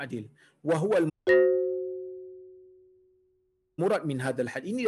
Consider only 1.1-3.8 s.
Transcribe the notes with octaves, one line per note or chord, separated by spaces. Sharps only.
F#4 C5 A#6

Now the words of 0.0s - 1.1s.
adil. Wa huwal